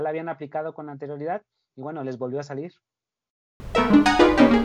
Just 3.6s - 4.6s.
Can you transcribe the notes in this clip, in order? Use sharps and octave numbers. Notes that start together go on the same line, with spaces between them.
A3 B3 A#4 E5
G#3 D4
F#5 G#5 A#5 D#6 G#6
D#4 F4 G#4 B4 D5
A#3 B3 C#4 D#4 G4
A#3 G#4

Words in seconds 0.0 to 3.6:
la habían aplicado con anterioridad y bueno, les volvió a salir.